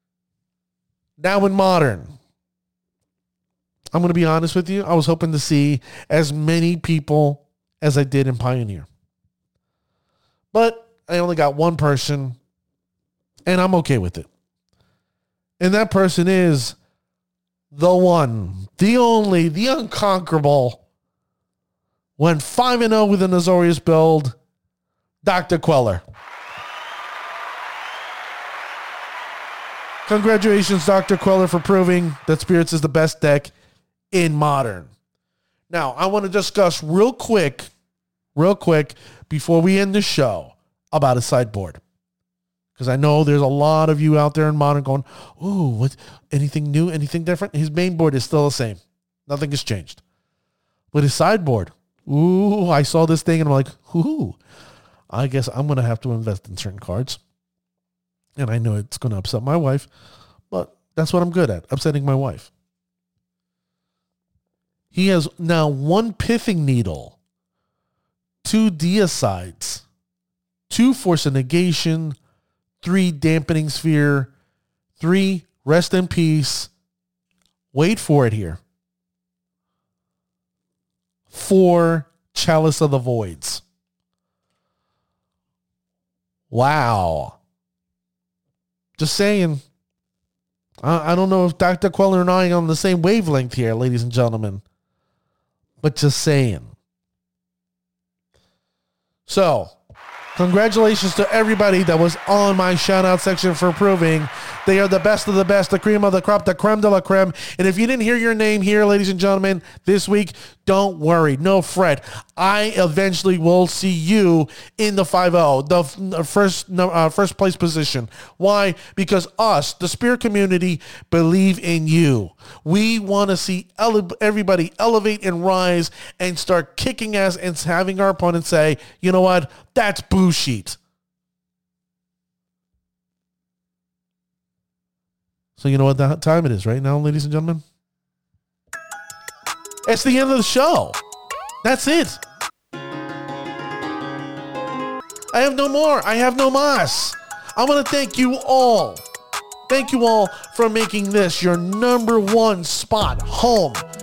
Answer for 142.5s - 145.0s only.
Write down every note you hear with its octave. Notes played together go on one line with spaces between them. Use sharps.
C#3 F4
G#3 D#4
C#3 F4
C#3
C#3 F4 G#4
C#3 A#4
G#4
G#3 D#4 G4
C#3
C#3
G#3
G#3 C5
A#4
C4
G#4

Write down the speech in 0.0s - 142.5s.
Now in modern, I'm to be honest with you. I was hoping to see as many people as I did in Pioneer. But I only got one person, and I'm okay with it. And that person is the one, the only, the unconquerable. Went 5 0 with an Azorius build, Dr. Queller. Congratulations, Dr. Queller, for proving that Spirits is the best deck in modern. Now, I want to discuss real quick, real quick, before we end the show about a sideboard. Because I know there's a lot of you out there in modern going, ooh, what anything new, anything different? His main board is still the same. Nothing has changed. But his sideboard, ooh, I saw this thing and I'm like, ooh, I guess I'm gonna have to invest in certain cards. And I know it's gonna upset my wife, but that's what I'm good at, upsetting my wife. He has now one pithing needle, two deicides, two force of negation, three dampening sphere, three rest in peace. Wait for it here. Four chalice of the voids. Wow. Just saying. I, I don't know if Dr. Queller and I are on the same wavelength here, ladies and gentlemen. But just saying. So, Congratulations to everybody that was on my shout out section for proving they are the best of the best, the cream of the crop, the creme de la creme. And if you didn't hear your name here, ladies and gentlemen, this week, don't worry, no fret. I eventually will see you in the 5-0, the first uh, first place position. Why? Because us, the spirit community, believe in you. We want to see ele- everybody elevate and rise and start kicking ass and having our opponents say, you know what? That's bullshit. So you know what that time it is right now, ladies and gentlemen? It's the end of the show. That's it.